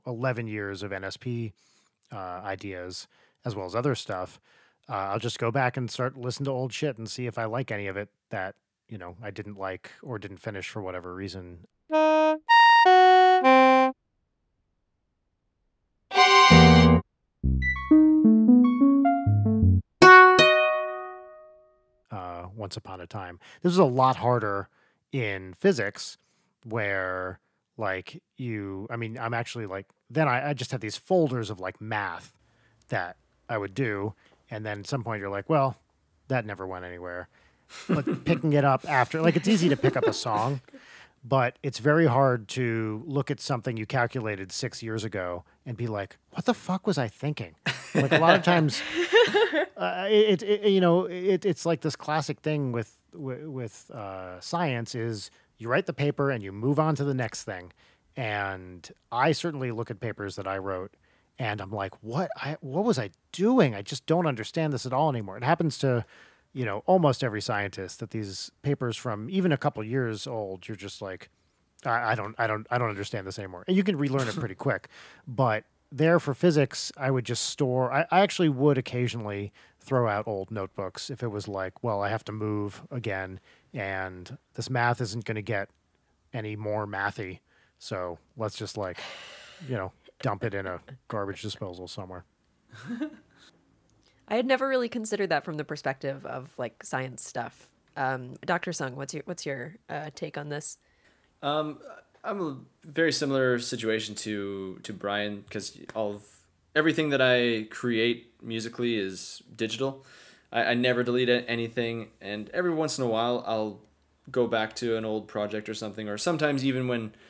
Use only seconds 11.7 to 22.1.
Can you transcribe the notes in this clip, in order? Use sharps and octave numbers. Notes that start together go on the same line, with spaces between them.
D#4
A#5
F#4
C4
G4 F#5 C6
E2 A#3
C2
B6
C#6
D#4
A3
B3
C#6
C#4
F5
G#2
A3
F#2
F#4
D#5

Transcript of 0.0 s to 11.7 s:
11 years of NSP uh, ideas as well as other stuff. Uh, I'll just go back and start listen to old shit and see if I like any of it that you know I didn't like or didn't finish for whatever reason.